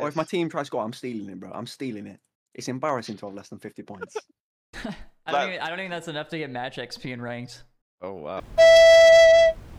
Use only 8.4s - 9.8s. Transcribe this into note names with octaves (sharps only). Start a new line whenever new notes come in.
E5